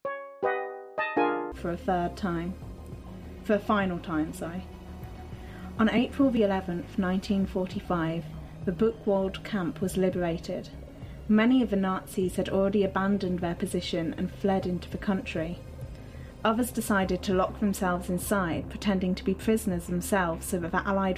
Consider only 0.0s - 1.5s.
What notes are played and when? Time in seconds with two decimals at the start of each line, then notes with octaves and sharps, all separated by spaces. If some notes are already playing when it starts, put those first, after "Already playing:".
0.05 C#5
0.43 G4 B4 D#5 F#5
0.98 D#5 A5
1.16 D4 F4 G#4 A#4 G#5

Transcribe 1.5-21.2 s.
for a third time. For a final time, sorry. On April the 11th, 1945, the Buchwald camp was liberated. Many of the Nazis had already abandoned their position and fled into the country. Others decided to lock themselves inside, pretending to be prisoners themselves so that the Allied